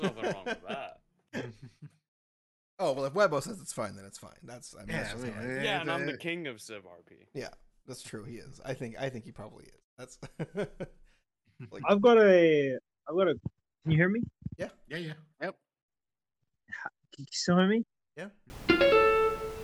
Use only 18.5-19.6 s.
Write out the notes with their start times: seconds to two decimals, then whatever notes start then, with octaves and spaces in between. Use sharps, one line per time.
18.70 F4
18.81 C#5
18.92 A4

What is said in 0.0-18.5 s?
nothing wrong with that. oh well, if Webo says it's fine, then it's fine. That's I mean, Yeah, that's, just I how I- mean, Yeah, and I'm the king of Civ RP. yeah, that's true. He is. I think. I think he probably is. That's. like, I've got a. I've got a. Can you hear me? Yeah, yeah, Can you still hear me? yeah,